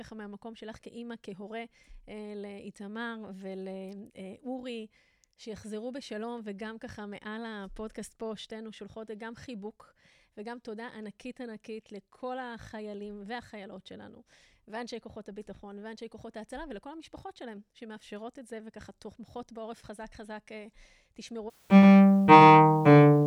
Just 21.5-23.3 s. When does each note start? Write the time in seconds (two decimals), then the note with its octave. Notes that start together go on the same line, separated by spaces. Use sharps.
21.71 G3
22.29 D#3
22.86 D3